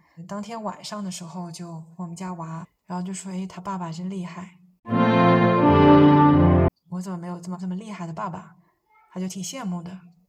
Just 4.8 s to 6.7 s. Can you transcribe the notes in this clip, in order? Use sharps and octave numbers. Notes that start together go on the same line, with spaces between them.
A#2 F3 A3 C4 F4
F2 D3 G3 D4
F2 C3 F3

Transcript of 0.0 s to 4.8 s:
当天晚上的时候，就我们家娃，然后就说，诶，他爸爸真厉害，